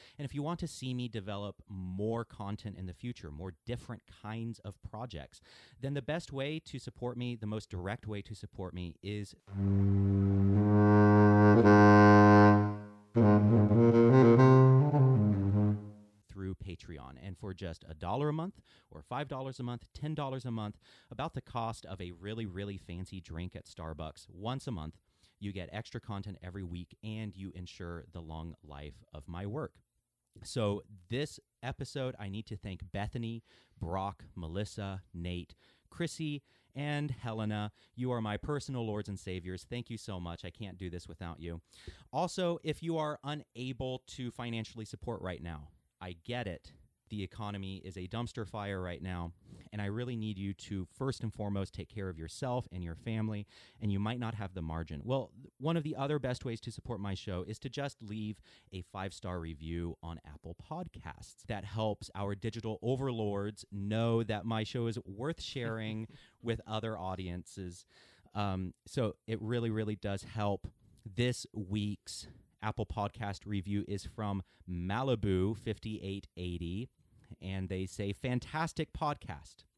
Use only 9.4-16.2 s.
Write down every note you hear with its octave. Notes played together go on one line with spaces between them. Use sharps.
G2
G#2
A#2
G#2
A#2
G#2
G#2
A#2
G#2
G#2
A#2
A#2
C3
A#2
C3
D3
D3
C3
G#2
G2
G#2